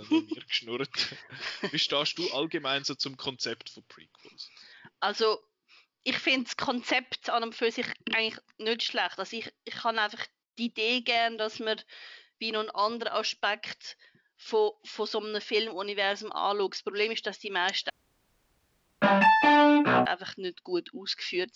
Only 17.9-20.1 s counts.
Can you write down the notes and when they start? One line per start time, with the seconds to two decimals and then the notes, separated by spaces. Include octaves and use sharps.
19.04 G3
19.23 A5
19.44 D4
19.87 B1